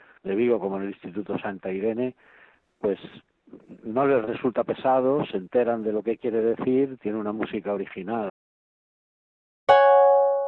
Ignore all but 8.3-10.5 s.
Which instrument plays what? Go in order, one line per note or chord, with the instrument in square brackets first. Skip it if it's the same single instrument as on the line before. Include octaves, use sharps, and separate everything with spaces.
[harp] C#5 F#5 G#5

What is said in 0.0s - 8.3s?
de Vigo, como en el Instituto Santa Irene, pues no les resulta pesado, se enteran de lo que quiere decir, tiene una música original